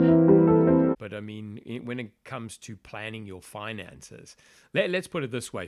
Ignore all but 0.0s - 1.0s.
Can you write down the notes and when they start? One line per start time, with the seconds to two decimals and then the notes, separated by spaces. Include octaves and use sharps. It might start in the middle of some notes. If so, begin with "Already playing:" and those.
Already playing: E3 A#3 C4
0.08 E4
0.28 G3
0.47 A4
0.67 C4